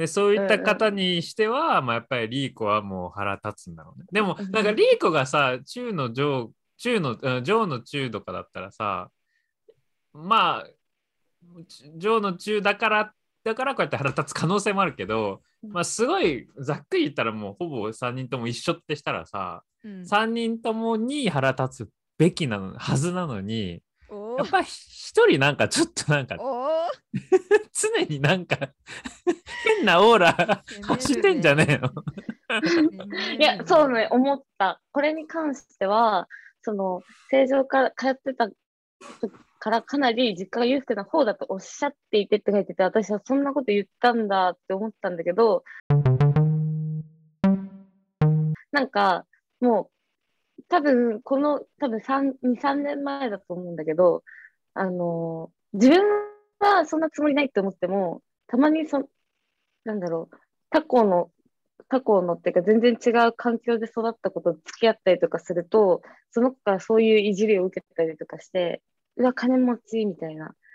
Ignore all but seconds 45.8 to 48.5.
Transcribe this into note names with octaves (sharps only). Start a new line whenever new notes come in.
D3
C3
D3
D#3
G3
D#3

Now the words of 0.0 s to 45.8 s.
で、そういった方にしては、まあ、やっぱりリーコはもう腹立つんだろうね。でも、うんなんかリーコがさ、中の上、中の、うん上の中とかだったらさ、まあ、上の中だから、だからこうやって腹立つ可能性もあるけど、まあ、すごいざっくり言ったらもうほぼ3人とも一緒ってしたらさ、うん3人ともに腹立つべきなの、はずなのに、やっぱ 一人なんかちょっとなんか常になんか変なオーラ 走ってんじゃねえの。え。いや、そうね、思った。これに関しては、その、正常から通ってたからかなり実家が裕福な方だとおっしゃっていてって書いてて、私はそんなこと言ったんだって思ったんだけど、